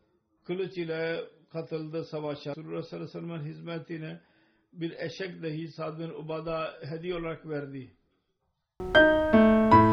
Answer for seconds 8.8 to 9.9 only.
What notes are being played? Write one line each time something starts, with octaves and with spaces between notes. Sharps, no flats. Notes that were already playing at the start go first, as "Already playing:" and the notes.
Already playing: F#3
D#4 G6
A3
A2 B5